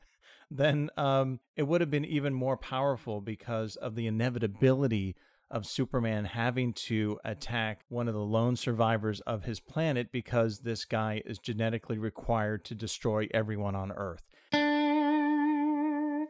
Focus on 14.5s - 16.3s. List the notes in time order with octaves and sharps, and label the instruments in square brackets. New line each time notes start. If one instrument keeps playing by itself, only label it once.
[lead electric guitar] D4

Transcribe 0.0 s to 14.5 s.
then um, it would have been even more powerful because of the inevitability of Superman having to attack one of the lone survivors of his planet because this guy is genetically required to destroy everyone on Earth.